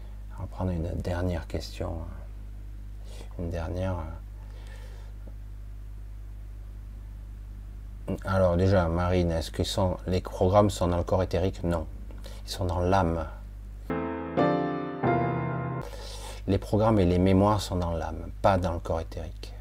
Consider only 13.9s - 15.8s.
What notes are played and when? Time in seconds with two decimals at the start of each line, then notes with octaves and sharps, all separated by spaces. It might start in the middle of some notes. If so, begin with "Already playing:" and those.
Already playing: E2 E3 A3 C4
14.37 D3 F3 C4 G4 D5
15.03 F1 E2 E3 A#3 F4